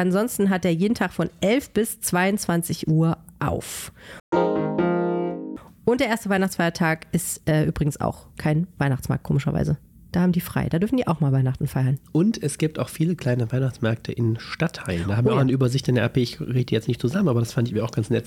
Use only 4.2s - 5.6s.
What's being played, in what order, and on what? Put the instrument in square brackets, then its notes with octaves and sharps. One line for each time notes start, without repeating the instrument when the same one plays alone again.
[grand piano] F3 [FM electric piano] G#3 C4 D#4 A#4
[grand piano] D#3
F3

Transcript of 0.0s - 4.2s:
Ansonsten hat er jeden Tag von 11 bis 22 Uhr auf.